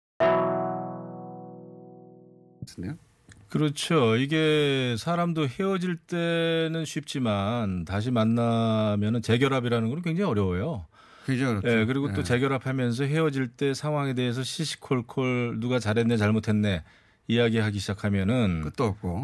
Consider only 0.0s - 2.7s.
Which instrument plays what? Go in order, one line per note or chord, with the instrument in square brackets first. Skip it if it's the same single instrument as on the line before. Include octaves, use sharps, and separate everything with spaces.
[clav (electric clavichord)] B2 E3 F#3 [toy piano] E5 B5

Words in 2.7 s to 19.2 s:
같은데요. 그렇죠. 이게 사람도 헤어질 때는 쉽지만 다시 만나면은 재결합이라는 건 굉장히 어려워요. 그죠. 네, 그리고 네. 또 재결합하면서 헤어질 때 상황에 대해서 시시콜콜 누가 잘했네 잘못했네 이야기하기 시작하면은 끝도 없고